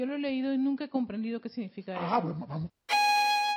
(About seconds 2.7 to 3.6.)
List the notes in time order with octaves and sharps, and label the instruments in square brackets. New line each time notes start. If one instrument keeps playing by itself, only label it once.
[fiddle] G#5